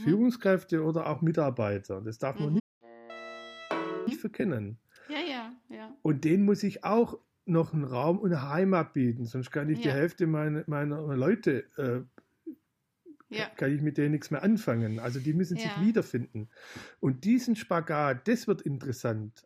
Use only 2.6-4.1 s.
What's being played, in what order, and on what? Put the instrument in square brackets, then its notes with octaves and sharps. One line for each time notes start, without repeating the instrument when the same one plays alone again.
[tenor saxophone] A#2
[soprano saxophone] E5
[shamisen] E3 E4 [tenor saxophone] F#3 [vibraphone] F#4 A4